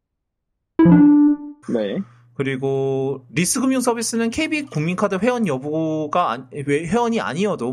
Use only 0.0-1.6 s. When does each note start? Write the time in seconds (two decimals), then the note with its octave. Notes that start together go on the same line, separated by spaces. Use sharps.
0.79 E4
0.85 F3
0.92 D4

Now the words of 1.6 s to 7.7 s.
네. 그리고 리스 금융 서비스는 KB 국민카드 회원 여부가 안- 회- 회원이 아니어도